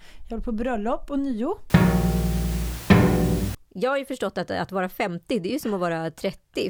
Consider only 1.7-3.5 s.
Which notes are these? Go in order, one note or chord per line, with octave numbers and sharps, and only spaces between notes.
A#1 D#3 F#3
E1 A#1 G2 G3